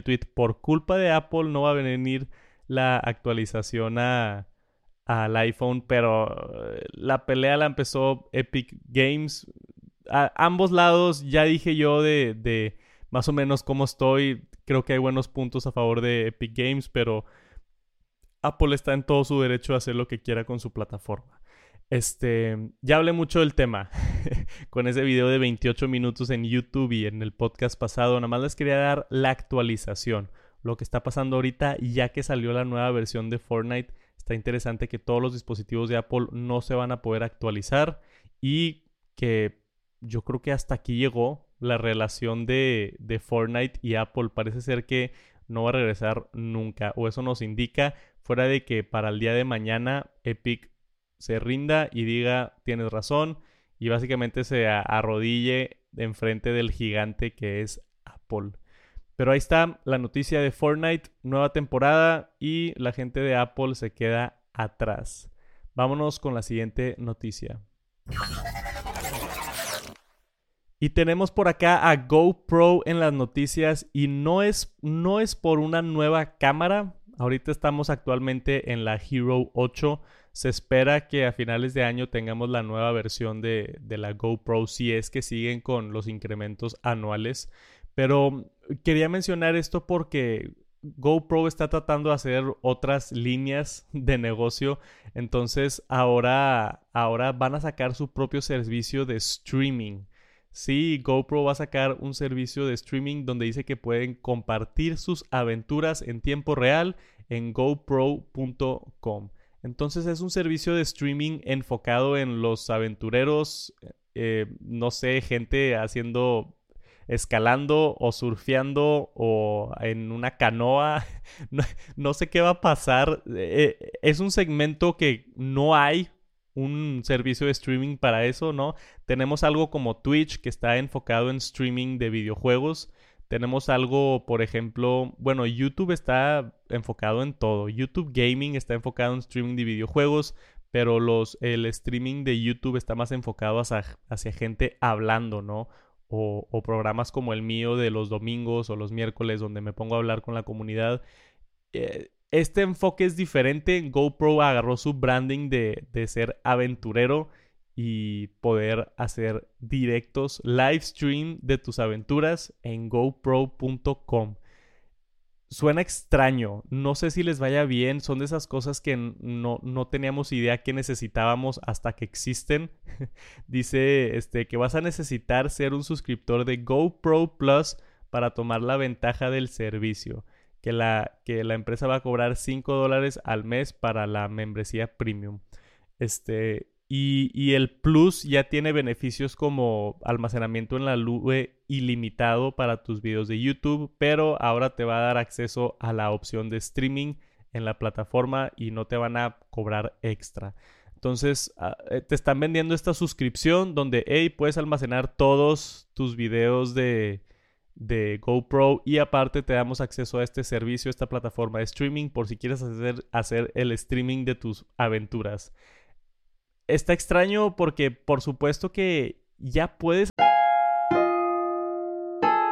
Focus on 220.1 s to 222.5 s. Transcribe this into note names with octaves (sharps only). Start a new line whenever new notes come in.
F5 G#5
F4 D#5
G#4 A4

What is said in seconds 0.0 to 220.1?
tweet, por culpa de Apple no va a venir la actualización a, al iPhone, pero eh, la pelea la empezó Epic Games. A ambos lados ya dije yo de, de más o menos cómo estoy Creo que hay buenos puntos a favor de Epic Games, pero Apple está en todo su derecho a hacer lo que quiera con su plataforma. Este, ya hablé mucho del tema con ese video de 28 minutos en YouTube y en el podcast pasado. Nada más les quería dar la actualización, lo que está pasando ahorita, ya que salió la nueva versión de Fortnite. Está interesante que todos los dispositivos de Apple no se van a poder actualizar y que yo creo que hasta aquí llegó la relación de, de Fortnite y Apple. Parece ser que no va a regresar nunca. O eso nos indica, fuera de que para el día de mañana Epic se rinda y diga tienes razón y básicamente se arrodille enfrente del gigante que es Apple. Pero ahí está la noticia de Fortnite, nueva temporada y la gente de Apple se queda atrás. Vámonos con la siguiente noticia. Y tenemos por acá a GoPro en las noticias y no es, no es por una nueva cámara. Ahorita estamos actualmente en la Hero 8. Se espera que a finales de año tengamos la nueva versión de, de la GoPro si es que siguen con los incrementos anuales. Pero quería mencionar esto porque GoPro está tratando de hacer otras líneas de negocio. Entonces ahora, ahora van a sacar su propio servicio de streaming. Sí, GoPro va a sacar un servicio de streaming donde dice que pueden compartir sus aventuras en tiempo real en gopro.com. Entonces es un servicio de streaming enfocado en los aventureros, eh, no sé, gente haciendo escalando o surfeando o en una canoa. No, sé qué va a pasar. Eh, es un segmento que no hay un servicio de streaming para eso, ¿no? Tenemos algo como Twitch que está enfocado en streaming de videojuegos. Tenemos algo, por ejemplo, bueno, YouTube está enfocado en todo. YouTube Gaming está enfocado en streaming de videojuegos, pero los, el streaming de YouTube está más enfocado hacia, hacia gente hablando, ¿no? o, programas como el mío de los domingos o los miércoles donde me pongo a hablar con la comunidad. Eh, este enfoque es diferente. GoPro agarró su branding de, de ser aventurero y poder hacer directos, live stream de tus aventuras en gopro.com suena extraño. No sé si les vaya bien. Son de esas cosas que no, no teníamos idea que necesitábamos hasta que existen. Dice este, que vas a necesitar ser un suscriptor de GoPro Plus para tomar la ventaja del servicio. Que la, que la empresa va a cobrar 5 dólares al mes para la membresía premium. Este, y, el Plus ya tiene beneficios como almacenamiento en la nube ilimitado para tus videos de YouTube, pero ahora te va a dar acceso a la opción de streaming en la plataforma y no te van a cobrar extra. Entonces, ah, eh, te están vendiendo esta suscripción donde, hey, puedes almacenar todos tus videos de, de GoPro y aparte te damos acceso a este servicio, esta plataforma de streaming por si quieres hacer, hacer el streaming de tus aventuras está extraño porque por supuesto que ya puedes